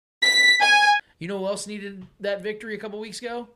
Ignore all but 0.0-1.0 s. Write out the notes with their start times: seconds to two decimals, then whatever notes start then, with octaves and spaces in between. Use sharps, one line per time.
0.22 B6
0.62 G#5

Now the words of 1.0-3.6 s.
You know who else needed that victory a couple weeks ago?